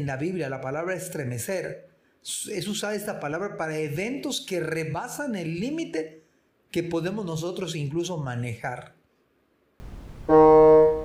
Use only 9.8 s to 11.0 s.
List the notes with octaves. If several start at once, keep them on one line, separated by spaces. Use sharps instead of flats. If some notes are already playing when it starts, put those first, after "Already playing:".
D#3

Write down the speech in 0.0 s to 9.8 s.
en la Biblia la palabra estremecer, es usada esta palabra para eventos que rebasan el límite que podemos nosotros incluso manejar.